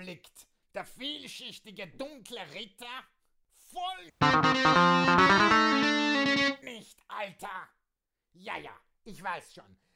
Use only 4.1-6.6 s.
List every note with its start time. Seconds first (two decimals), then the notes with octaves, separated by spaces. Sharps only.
4.22 D3 C4
4.34 D#3
4.44 D#3 C4
4.54 C4
4.65 D#3
4.76 F3
5.08 F3
5.18 F#3 C#4
5.29 G3 D#4
5.40 G#3 E4
5.51 A3 D#4
5.72 C#4
5.83 D4
6.15 C#4
6.26 C#4
6.36 C#4